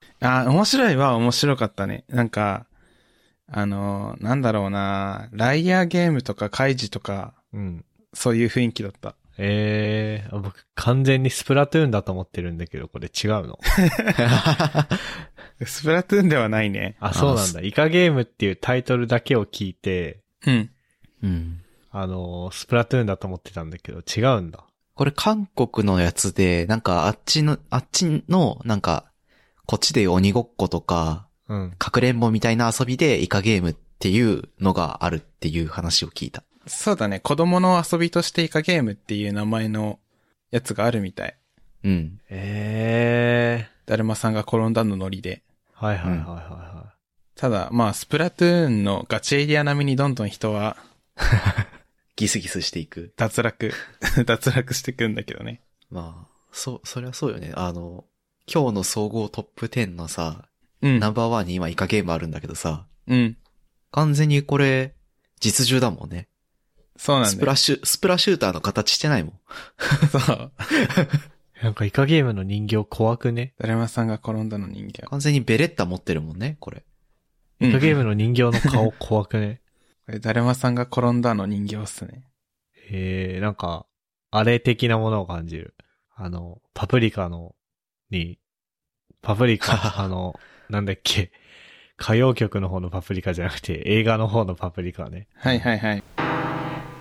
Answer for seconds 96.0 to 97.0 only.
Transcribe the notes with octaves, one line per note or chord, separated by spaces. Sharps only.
E2 G2 C3 D#3 E3